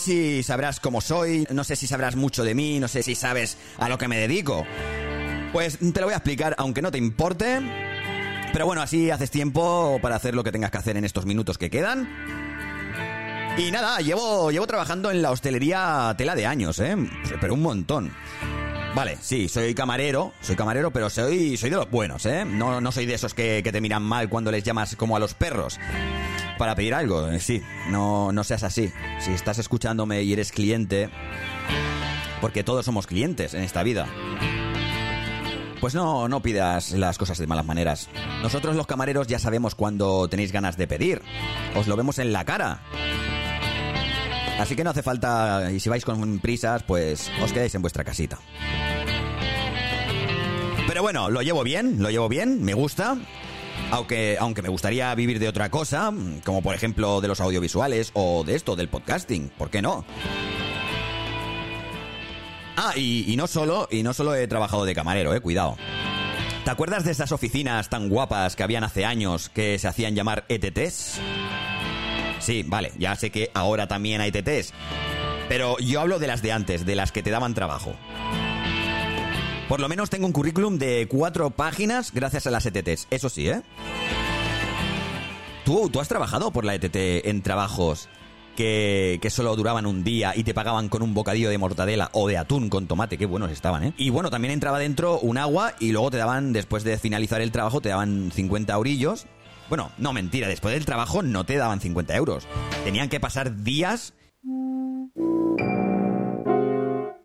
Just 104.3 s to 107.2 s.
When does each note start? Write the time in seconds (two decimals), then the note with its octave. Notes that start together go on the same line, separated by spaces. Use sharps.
104.44 C4
105.17 A#1 E4
105.58 C2 G3 D7
106.45 C3 G#3 F4 F#4 G#4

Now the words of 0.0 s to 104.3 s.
si sabrás cómo soy, no sé si sabrás mucho de mí, no sé si sabes a lo que me dedico. Pues te lo voy a explicar, aunque no te importe. Pero bueno, así haces tiempo para hacer lo que tengas que hacer en estos minutos que quedan. Y nada, llevo, llevo trabajando en la hostelería tela de años, ¿eh? Pero un montón. Vale, sí, soy camarero, soy camarero, pero soy, soy de los buenos, ¿eh? No, no soy de esos que, que te miran mal cuando les llamas como a los perros para pedir algo. Sí, no, no seas así. Si estás escuchándome y eres cliente, porque todos somos clientes en esta vida. Pues no, no pidas las cosas de malas maneras. Nosotros los camareros ya sabemos cuando tenéis ganas de pedir. Os lo vemos en la cara. Así que no hace falta, y si vais con prisas, pues os quedáis en vuestra casita. Pero bueno, lo llevo bien, lo llevo bien, me gusta. Aunque, aunque me gustaría vivir de otra cosa, como por ejemplo de los audiovisuales o de esto, del podcasting, ¿por qué no? Ah, y, no solo, y no solo he trabajado de camarero, eh, cuidado. ¿Te acuerdas de esas oficinas tan guapas que habían hace años que se hacían llamar ETTs? Sí, vale, ya sé que ahora también hay TTs. Pero yo hablo de las de antes, de las que te daban trabajo. Por lo menos tengo un currículum de cuatro páginas gracias a las ETTs. Eso sí, ¿eh? ¿Tú, tú has trabajado por la ETT en trabajos que, que, solo duraban un día y te pagaban con un bocadillo de mortadela o de atún con tomate, qué buenos estaban, ¿eh? Y bueno, también entraba dentro un agua y luego te daban, después de finalizar el trabajo, te daban 50 orillos bueno, no, mentira, después del trabajo no te daban 50 euros. Tenían que pasar días,